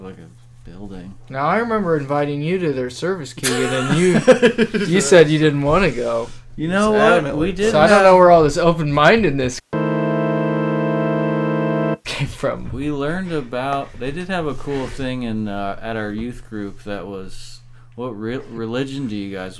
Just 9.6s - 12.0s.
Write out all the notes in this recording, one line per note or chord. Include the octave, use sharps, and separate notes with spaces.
D#3 A3 E4 C5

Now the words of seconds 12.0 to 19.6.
came from. We learned about. They did have a cool thing in uh, at our youth group that was, what re- religion do you guys